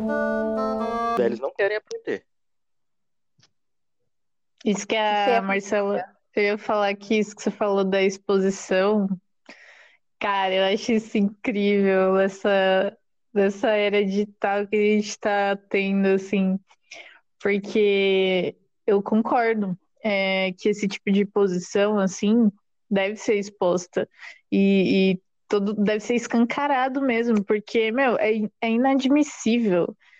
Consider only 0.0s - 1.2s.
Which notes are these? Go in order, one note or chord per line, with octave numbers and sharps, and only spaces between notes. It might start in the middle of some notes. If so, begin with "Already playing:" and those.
Already playing: A3
D4
C4
A#3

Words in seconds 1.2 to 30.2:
velhos não querem aprender. Isso que a é Marcela, eu ia falar que isso que você falou da exposição, cara, eu acho isso incrível, essa, essa era digital que a gente tá tendo, assim, porque eu concordo é, que esse tipo de posição, assim, deve ser exposta e, e todo, deve ser escancarado mesmo, porque, meu, é, é inadmissível